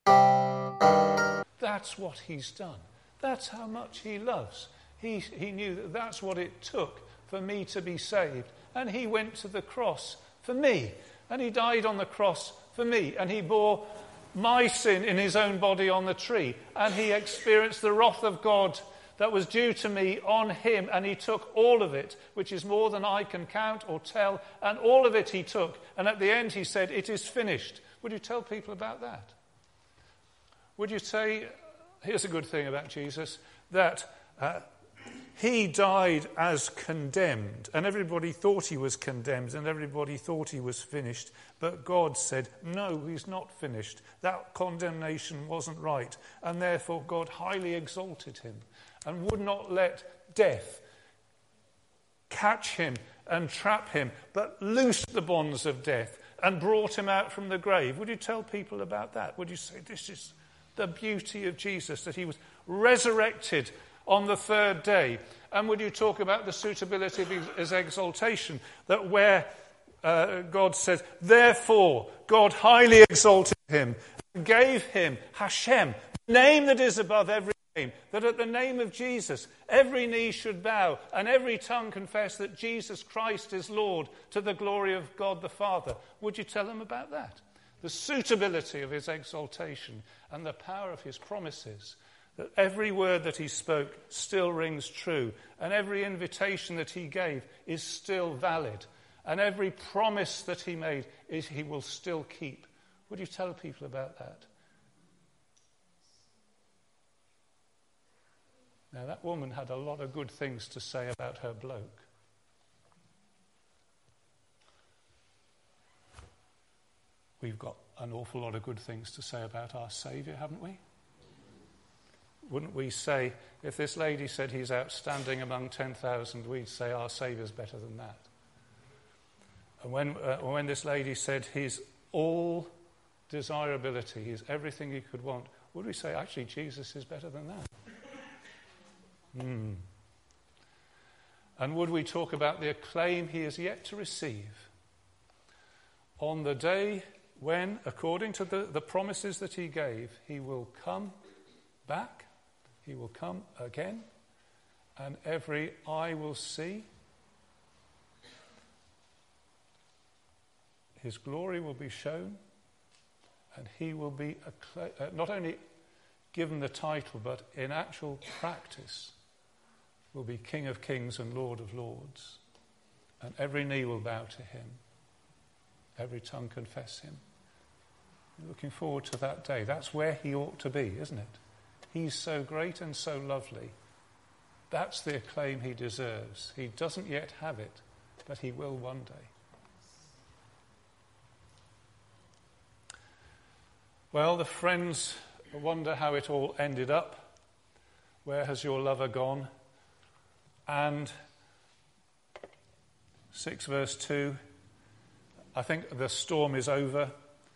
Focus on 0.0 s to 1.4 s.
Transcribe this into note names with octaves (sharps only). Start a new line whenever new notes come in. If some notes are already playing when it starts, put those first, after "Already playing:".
C3 G3 G4
G2 D#3 G3
A#4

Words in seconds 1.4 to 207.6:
That's what he's done. That's how much he loves. He, he knew that that's what it took for me to be saved. And he went to the cross for me. And he died on the cross for me. And he bore my sin in his own body on the tree. And he experienced the wrath of God that was due to me on him. And he took all of it, which is more than I can count or tell. And all of it he took. And at the end he said, It is finished. Would you tell people about that? Would you say, here's a good thing about Jesus, that uh, he died as condemned, and everybody thought he was condemned, and everybody thought he was finished. But God said, No, he's not finished. That condemnation wasn't right. And therefore, God highly exalted him and would not let death catch him and trap him, but loosed the bonds of death and brought him out from the grave. Would you tell people about that? Would you say, This is the beauty of Jesus, that he was resurrected on the third day. And would you talk about the suitability of his exaltation? That where uh, God says, therefore, God highly exalted him, gave him Hashem, the name that is above every name, that at the name of Jesus, every knee should bow and every tongue confess that Jesus Christ is Lord to the glory of God the Father. Would you tell them about that? The suitability of his exaltation and the power of his promises that every word that he spoke still rings true, and every invitation that he gave is still valid, and every promise that he made is he will still keep. Would you tell people about that? Now, that woman had a lot of good things to say about her bloke. We've got an awful lot of good things to say about our Saviour, haven't we? wouldn't we say, if this lady said he's outstanding among 10,000, we'd say our Saviour's better than that. And when, uh, when this lady said he's all desirability, he's everything you could want, would we say, actually, Jesus is better than that? Hmm. And would we talk about the acclaim he is yet to receive on the day when, according to the, the promises that he gave, he will come back he will come again, and every eye will see. His glory will be shown, and he will be uh, not only given the title, but in actual practice will be King of Kings and Lord of Lords. And every knee will bow to him, every tongue confess him. Looking forward to that day. That's where he ought to be, isn't it? He's so great and so lovely. That's the acclaim he deserves. He doesn't yet have it, but he will one day. Well, the friends wonder how it all ended up. Where has your lover gone? And 6 verse 2, I think the storm is over.